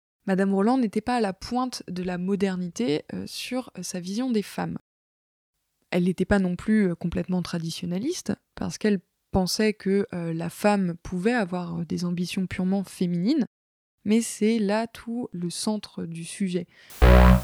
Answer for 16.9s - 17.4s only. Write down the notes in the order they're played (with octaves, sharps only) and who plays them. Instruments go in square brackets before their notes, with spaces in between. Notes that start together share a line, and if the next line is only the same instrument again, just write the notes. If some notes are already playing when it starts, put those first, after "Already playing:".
[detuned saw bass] B1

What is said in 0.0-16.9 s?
Madame Roland n'était pas à la pointe de la modernité euh, sur sa vision des femmes. Elle n'était pas non plus complètement traditionnaliste, parce qu'elle pensait que la femme pouvait avoir des ambitions purement féminines, mais c'est là tout le centre du sujet.